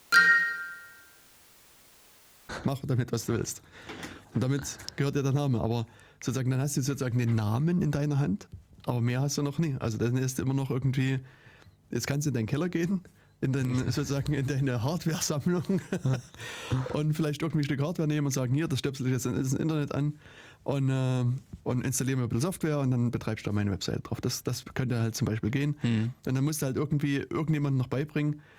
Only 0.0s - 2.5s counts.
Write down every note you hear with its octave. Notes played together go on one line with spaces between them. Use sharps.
F6 G6 A#6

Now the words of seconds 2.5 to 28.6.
Mach damit, was du willst. Und damit gehört dir der Name. Aber sozusagen, dann hast du sozusagen den Namen in deiner Hand, aber mehr hast du noch nie. Also dann ist immer noch irgendwie, jetzt kannst du in deinen Keller gehen, in den, sozusagen in deine Hardware-Sammlung und vielleicht irgendwie ein Stück Hardware nehmen und sagen, hier, das stöpsel ich jetzt ins Internet an und, äh, und installiere mir ein bisschen Software und dann betreibst du da meine Webseite drauf. Das, das könnte halt zum Beispiel gehen. Mhm. Und dann musst du halt irgendwie irgendjemand noch beibringen,